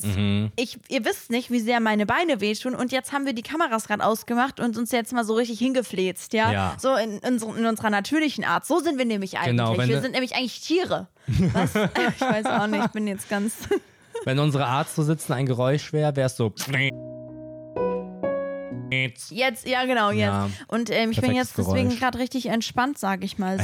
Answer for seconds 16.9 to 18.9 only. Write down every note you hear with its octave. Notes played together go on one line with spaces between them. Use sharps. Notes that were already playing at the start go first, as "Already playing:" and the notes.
Already playing: B2 D#4
D#4
F#3 B4
C#4 C#5
B2